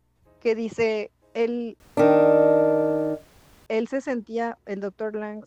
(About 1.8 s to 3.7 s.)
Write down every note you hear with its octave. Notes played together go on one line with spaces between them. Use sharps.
D#3 D4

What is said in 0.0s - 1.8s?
que dice, él,